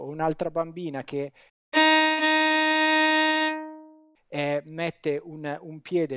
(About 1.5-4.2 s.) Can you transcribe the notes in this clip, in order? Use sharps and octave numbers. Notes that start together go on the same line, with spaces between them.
D#4
D#4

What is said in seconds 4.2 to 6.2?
eh, mette un, un, piede